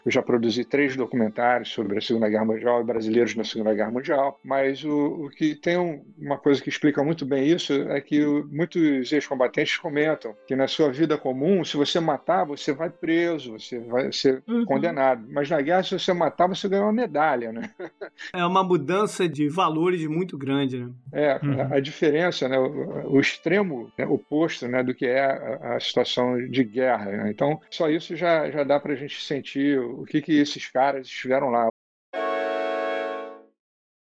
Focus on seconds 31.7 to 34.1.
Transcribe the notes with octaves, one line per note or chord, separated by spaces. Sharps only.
A3 C#4 E4 F#4 A#4 C#5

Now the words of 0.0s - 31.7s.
Eu já produzi três documentários sobre a Segunda Guerra Mundial e brasileiros na Segunda Guerra Mundial mas o, o que tem um, uma coisa que explica muito bem isso é que o, muitos ex-combatentes comentam que na sua vida comum, se você matar, você vai preso, você vai ser uhum. condenado. Mas na guerra, se você matar, você ganha uma medalha, né? É uma mudança de valores muito grande, né? É, uhum. a, a, diferença, né? O, o extremo né? oposto né? do que é a, a situação de guerra. Né? Então, só isso já, já dá para a gente sentir o que, que esses caras estiveram lá.